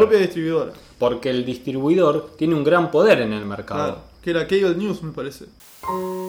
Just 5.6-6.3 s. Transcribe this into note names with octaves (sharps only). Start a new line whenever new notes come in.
C6
F#3 A#5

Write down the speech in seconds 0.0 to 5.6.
propia distribuidora. Porque el distribuidor tiene un gran poder en el mercado. Claro, que era Cable News, me parece.